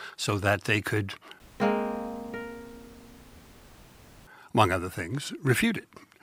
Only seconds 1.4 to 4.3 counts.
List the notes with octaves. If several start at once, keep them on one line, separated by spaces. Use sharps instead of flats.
G#3 A#3 C4
A#4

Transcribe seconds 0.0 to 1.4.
so that they could,